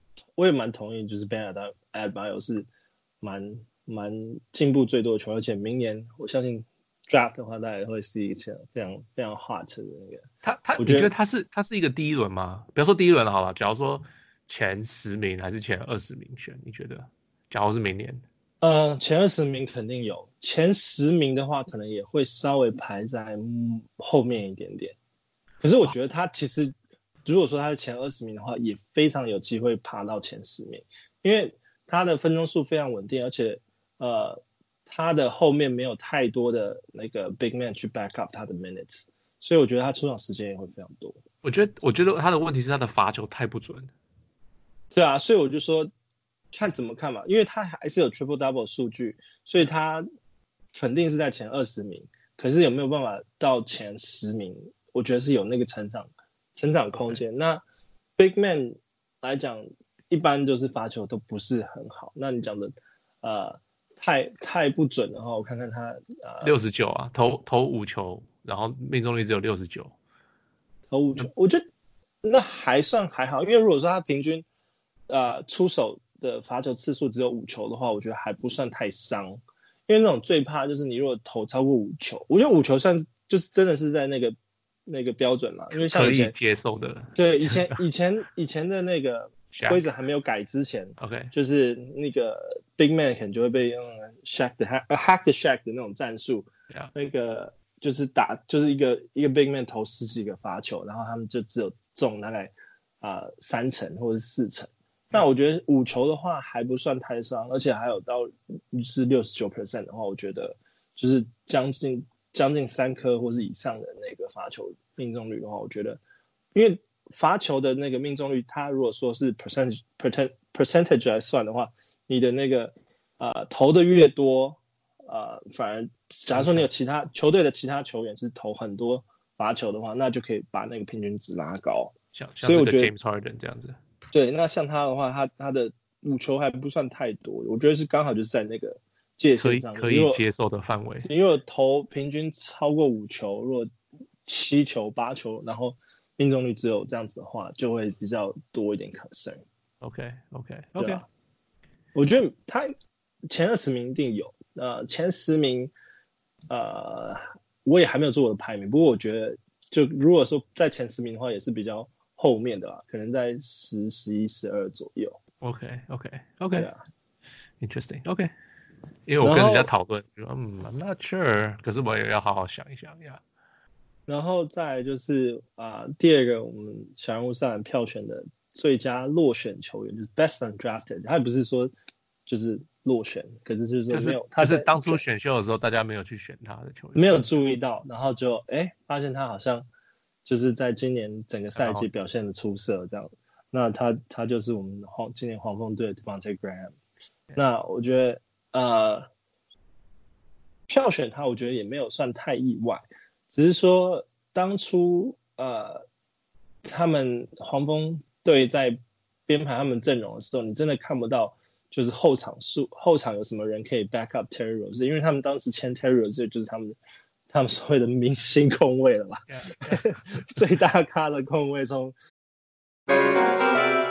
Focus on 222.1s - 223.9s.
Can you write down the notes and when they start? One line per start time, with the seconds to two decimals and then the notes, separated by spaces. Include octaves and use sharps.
222.89 C#3 G3 G#3 F4 F#4 C#5
223.15 A#3 C4 F#4
223.39 B3 C4 G4 A#4
223.55 C3 F#4 G#4 D5 E5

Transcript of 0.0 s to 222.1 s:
我也蛮同意，就是 Bam Adebayo 是 蛮蛮进步最多的球员，而且明年我相信 Draft 的话，大概会是一个非常非常 hot 的那个。他他，你觉得他是他是一个第一轮吗？不要说第一轮了，好了，假如说前十名还是前二十名选，你觉得？假如是明年？呃，前二十名肯定有，前十名的话，可能也会稍微排在后面一点点。可是我觉得他其实，如果说他是前二十名的话，也非常有机会爬到前十名，因为他的分钟数非常稳定，而且呃，他的后面没有太多的那个 big man 去 back up 他的 minutes，所以我觉得他出场时间也会非常多。我觉得，我觉得他的问题是他的罚球太不准。对啊，所以我就说。看怎么看嘛，因为他还是有 triple double 数据，所以他 肯定是在前二十名。可是有没有办法到前十名？我觉得是有那个成长成长空间。那 big man 来讲，一般就是罚球都不是很好。那你讲的呃太太不准的话，我看看他呃六十九啊，投投五球，然后命中率只有六十九，投五球，我觉得那还算还好。因为如果说他平均呃出手。的罚球次数只有五球的话，我觉得还不算太伤，因为那种最怕就是你如果投超过五球，我觉得五球算就是真的是在那个那个标准了，因为像以前可以接受的，对，以前以前以前的那个 规则还没有改之前，OK，就是那个 big man 可能就会被用 Shaq 的 hack hack the Shaq 的那种战术. 那个就是打就是一个一个 big man 投十几个罚球，然后他们就只有中大概 啊、呃、三成或者是四成。那我觉得五球的话还不算太伤，而且还有到 是六十九 percent 的话，我觉得 就是将近将近三颗或是以上的那个罚球命中率的话，我觉得，因为 罚球的那个命中率，它如果说是 percentage percent percentage 来算的话，你的那个呃投的越多，呃反而假如说你有其他球队的其他球员是投很多罚球的话，那就可以把那个平均值拉高。像像这个 James Harden 这样子。对，那像他的话，他他的五球还不算太多，我觉得是刚好就是在那个界限上可以可以接受的范围。你如果投平均超过五球，如果七球八球，然后 命中率只有这样子的话，就会比较多一点 concern。OK OK OK，我觉得他前二十名一定有，呃，前十名，呃，我也还没有做我的排名，不过我觉得就如果说在前十名的话，也是比较。后面的吧，可能在十、十一、十二左右。OK，OK，OK，Interesting，OK。因为我跟人家讨论，说嗯，I'm not sure，可是我也要好好想一想呀。然后再就是啊、呃，第二个我们小人物赛篮票选的最佳落选球员就是 Best Undrafted，他也不是说 就是落选，可是就是说没有，他是当初选秀的时候大家没有去选他的球员，没有注意到，然后就哎发现他好像。就是在今年整个赛季表现的出色，这样，那他他就是我们黄今年黄蜂队的 Devonte Graham。那我觉得呃，票选他，我觉得也没有算太意外，只是说当初呃，他们黄蜂队在编排他们阵容的时候，你真的看不到 就是后场数后场有什么人可以 back up Terry Rozier，因为他们当时签 Terry Rozier 就是他们。他们所谓的明星控卫了吧？Yeah, yeah. 最大咖的控卫从